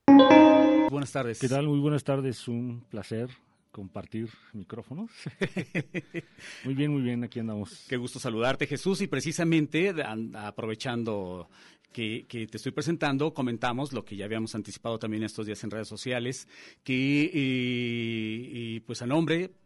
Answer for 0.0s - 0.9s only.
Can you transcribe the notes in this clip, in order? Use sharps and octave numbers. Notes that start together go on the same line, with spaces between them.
C#4
C5
D#4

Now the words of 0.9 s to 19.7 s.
Buenas tardes. ¿Qué tal? Muy buenas tardes. Un placer compartir micrófonos. muy bien, muy bien, aquí andamos. Qué gusto saludarte, Jesús, y precisamente aprovechando que, te estoy presentando, comentamos lo que ya habíamos anticipado también estos días en redes sociales, que eh, y pues a nombre